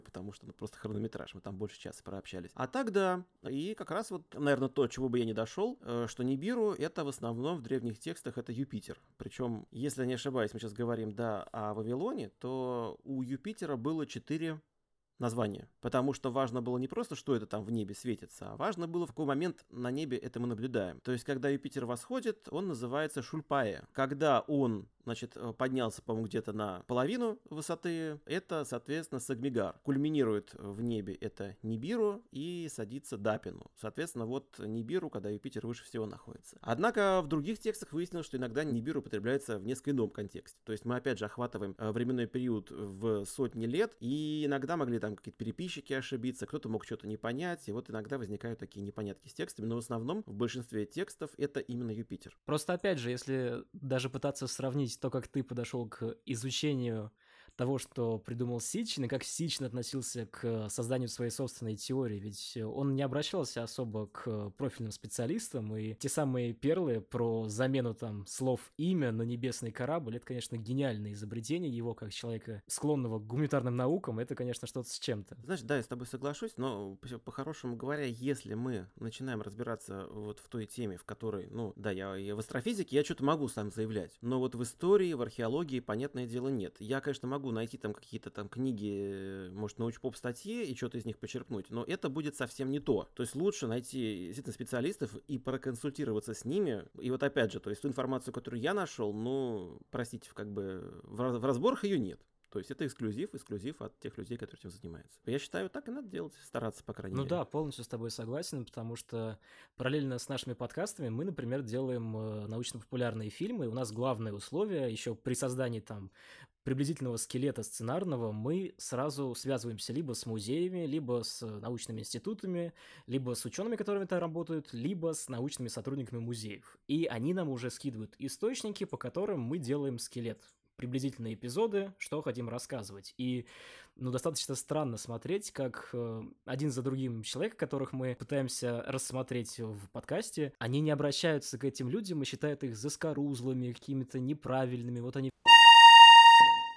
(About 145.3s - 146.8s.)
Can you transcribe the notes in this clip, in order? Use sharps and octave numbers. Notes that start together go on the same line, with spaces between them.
A#5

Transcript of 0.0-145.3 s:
потому что ну, просто хронометраж, мы там больше часа прообщались. А так да, и как раз вот, наверное, то, чего бы я не дошел, э, что Нибиру это в основном в древних текстах это Юпитер. Причем, если я не ошибаюсь, мы сейчас говорим, да, о Вавилоне, то у Юпитера было четыре название. Потому что важно было не просто, что это там в небе светится, а важно было, в какой момент на небе это мы наблюдаем. То есть, когда Юпитер восходит, он называется Шульпая. Когда он значит, э, поднялся, по-моему, где-то на половину высоты, это, соответственно, Сагмигар. Кульминирует в небе это Нибиру и садится Дапину. Соответственно, вот Нибиру, когда Юпитер выше всего находится. Однако в других текстах выяснилось, что иногда Нибиру употребляется в несколько ином контексте. То есть мы опять же охватываем э, временной период в сотни лет, и иногда могли там какие-то переписчики ошибиться, кто-то мог что-то не понять, и вот иногда возникают такие непонятки с текстами, но в основном в большинстве текстов это именно Юпитер. Просто опять же, если даже пытаться сравнить сравнить то, как ты подошел к изучению того, что придумал Сичин, и как Сичин относился к созданию своей собственной теории. Ведь он не обращался особо к профильным специалистам, и те самые перлы про замену там слов «имя» на небесный корабль, это, конечно, гениальное изобретение его, как человека, склонного к гуманитарным наукам, это, конечно, что-то с чем-то. Знаешь, да, я с тобой соглашусь, но по-хорошему говоря, если мы начинаем разбираться вот в той теме, в которой, ну, да, я, я в астрофизике, я что-то могу сам заявлять, но вот в истории, в археологии, понятное дело, нет. Я, конечно, могу найти там какие-то там книги, может, научпоп статьи и что-то из них почерпнуть, но это будет совсем не то. То есть лучше найти действительно специалистов и проконсультироваться с ними. И вот опять же, то есть ту информацию, которую я нашел, ну, простите, как бы в разборах ее нет. То есть это эксклюзив, эксклюзив от тех людей, которые этим занимаются. Я считаю, так и надо делать, стараться, по крайней ну мере. Ну да, полностью с тобой согласен, потому что параллельно с нашими подкастами мы, например, делаем э, научно-популярные фильмы. У нас главное условие еще при создании там приблизительного скелета сценарного мы сразу связываемся либо с музеями, либо с научными институтами, либо с учеными, которые там работают, либо с научными сотрудниками музеев. И они нам уже скидывают источники, по которым мы делаем скелет приблизительные эпизоды, что хотим рассказывать. И, ну, достаточно странно смотреть, как э, один за другим человек, которых мы пытаемся рассмотреть в подкасте, они не обращаются к этим людям и считают их заскорузлыми, какими-то неправильными, вот они